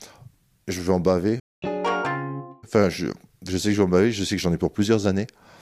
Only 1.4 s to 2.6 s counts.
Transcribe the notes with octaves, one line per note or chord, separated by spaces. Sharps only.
F#3 D4 G#4
A#3 F#4 A#4
C#3 C4 F4